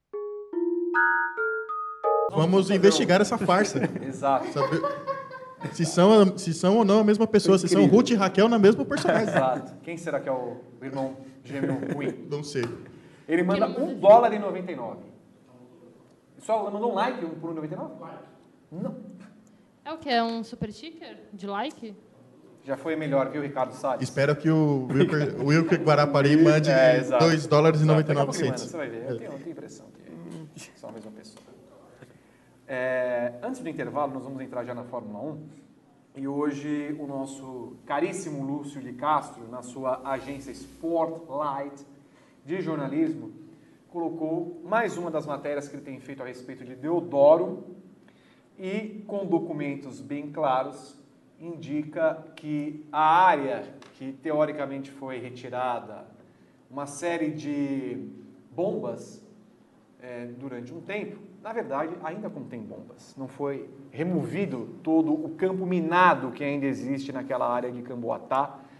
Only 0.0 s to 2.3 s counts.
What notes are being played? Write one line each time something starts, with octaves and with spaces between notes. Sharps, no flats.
G#4
E4 F4
A#5 D#6 F6 F#6 G#6
A4 F6
D#6
A4 A#4 C#5 D#5 G#5 D#6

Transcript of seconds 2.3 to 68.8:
vamos investigar essa farsa. Exato. Saber se são, se são ou não a mesma pessoa, se são. Ruth e Raquel na mesma personagem. Exato. Quem será que é o irmão gêmeo ruim? Não sei. Ele manda um dólar e 99. Só mandou um like um por 1,99? Não. É o que? É um super sticker de like? Já foi melhor, viu, Ricardo Salles? Espero que o Wilker, o Wilker Guarapari mande É, exato. 2 dólares e Exato. 99 Daqui a pouco ele manda, centos. Você vai ver, eu tenho, eu tenho impressão que é só a mesma pessoa. É, antes do intervalo, nós vamos entrar já na Fórmula 1. E hoje o nosso caríssimo Lúcio de Castro, na sua agência Sportlight de jornalismo, colocou mais uma das matérias que ele tem feito a respeito de Deodoro e com documentos bem claros indica que a área que teoricamente foi retirada, uma série de bombas é, durante um tempo, na verdade ainda contém bombas. Não foi removido todo o campo minado que ainda existe naquela área de Camboatá,